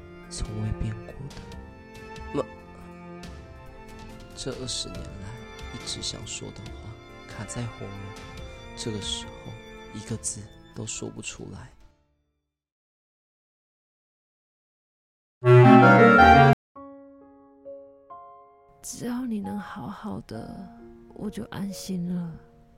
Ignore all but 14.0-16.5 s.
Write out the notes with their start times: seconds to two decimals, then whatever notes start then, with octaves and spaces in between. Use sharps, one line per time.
15.45 B2
15.63 A3 C4
15.82 G3 D4 D#4 B4 C#5 F5
15.98 A#3 A4 A#4
16.19 D#2 C#4 F5 G5
16.34 C#3 A#3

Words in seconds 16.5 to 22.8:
只要你能好好的，我就安心了。